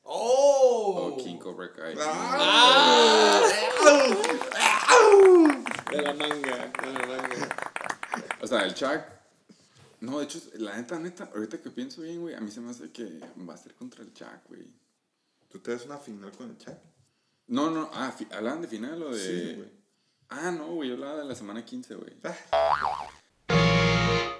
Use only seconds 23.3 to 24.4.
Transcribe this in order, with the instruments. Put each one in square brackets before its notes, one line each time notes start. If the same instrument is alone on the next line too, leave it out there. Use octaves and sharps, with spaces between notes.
[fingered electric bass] A#1 E3 F#3 [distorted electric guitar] F4 G#4 [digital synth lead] A#4 [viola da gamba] C#5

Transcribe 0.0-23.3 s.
¡Oh! o King Cobra Kai. ¡Ah! De la manga, de la manga. O sea, el Chuck No, de hecho, la neta, neta, ahorita que pienso bien, güey, a mí se me hace que va a ser contra el Chuck, güey. ¿Tú te das una final con el chat? No, no, ah, ¿hablaban de final o de...? Sí, güey. Ah, no, güey, yo hablaba de la semana 15, güey. Ah.